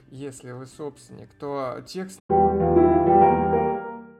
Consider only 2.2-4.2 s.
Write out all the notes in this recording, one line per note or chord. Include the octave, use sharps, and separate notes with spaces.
E2 G3 G4
G3
E2 F4
G3 E4
E3 F4
E2 G3 G4
E2 A#3 A#4
G3
A#3 A#4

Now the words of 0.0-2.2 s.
если вы собственник, то текст